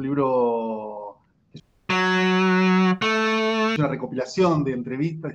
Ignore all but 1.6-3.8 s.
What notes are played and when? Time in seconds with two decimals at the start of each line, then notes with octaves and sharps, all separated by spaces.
1.90 F#3
3.02 A3